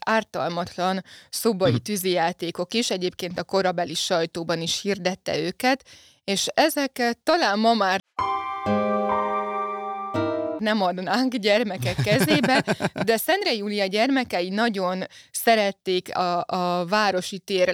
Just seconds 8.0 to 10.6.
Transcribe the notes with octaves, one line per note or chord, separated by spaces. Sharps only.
G4 G5 C6 D6
G#3 C5
A#5 C6
D#4 E4 A#4